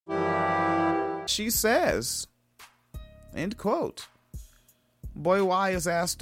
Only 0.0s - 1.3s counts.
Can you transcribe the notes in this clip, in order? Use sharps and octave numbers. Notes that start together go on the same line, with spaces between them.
F#2 E3 F3 G3 E4 G4